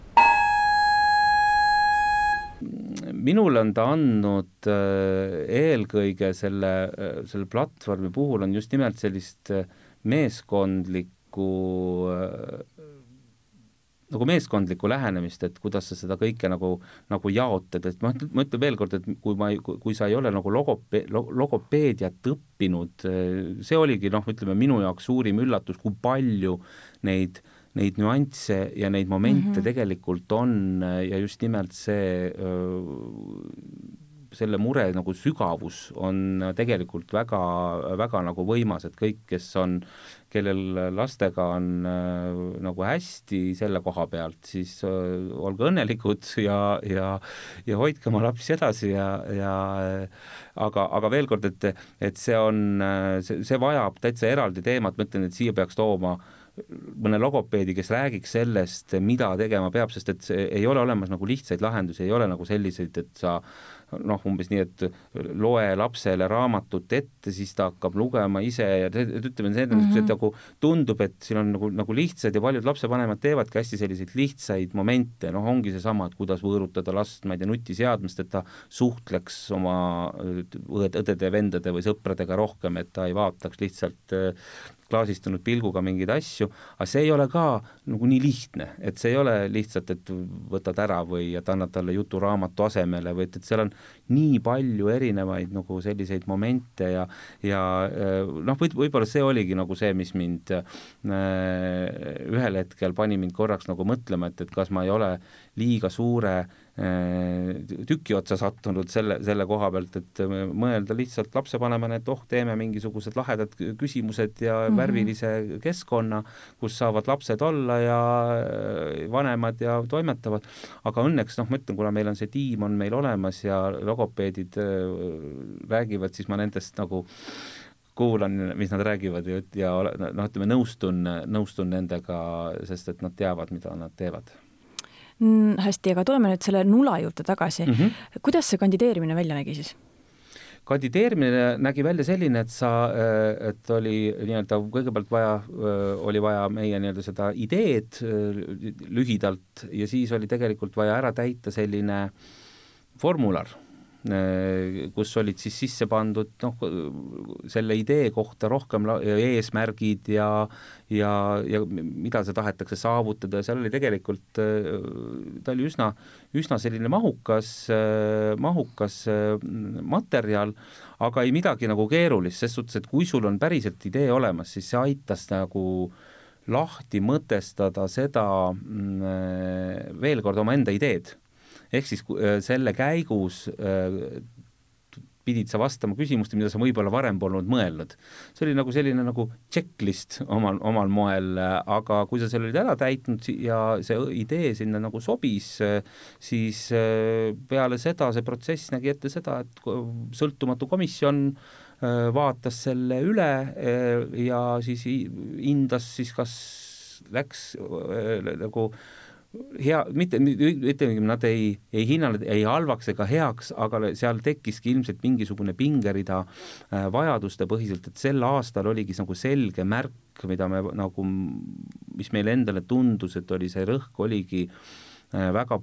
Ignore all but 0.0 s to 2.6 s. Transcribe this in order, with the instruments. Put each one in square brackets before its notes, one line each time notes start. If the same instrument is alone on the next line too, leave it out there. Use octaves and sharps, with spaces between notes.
[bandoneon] G#5 [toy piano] A#5